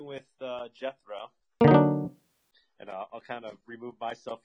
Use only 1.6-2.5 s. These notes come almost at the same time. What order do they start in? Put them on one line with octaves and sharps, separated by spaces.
A#3 D3 D#4 F#3 D4